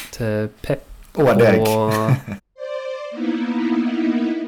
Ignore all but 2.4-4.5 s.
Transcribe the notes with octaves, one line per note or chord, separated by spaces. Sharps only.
C5 D5
A#3 B3 D#4 E4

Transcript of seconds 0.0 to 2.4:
til Pep. Og. Og,